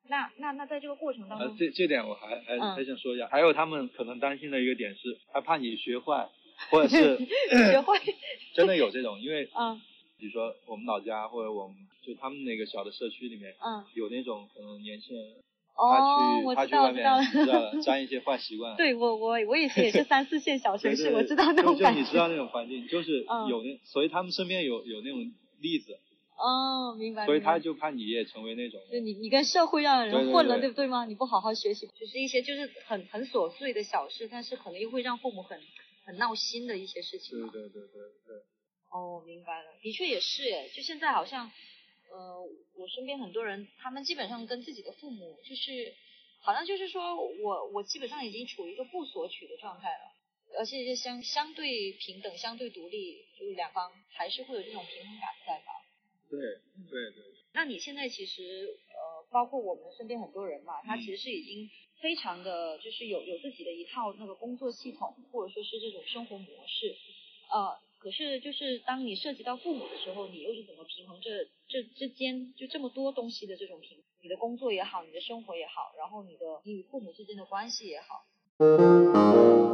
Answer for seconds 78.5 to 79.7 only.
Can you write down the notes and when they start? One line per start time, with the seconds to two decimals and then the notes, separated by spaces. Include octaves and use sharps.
78.60 D#3
78.78 F3
79.14 G#2
79.33 A#2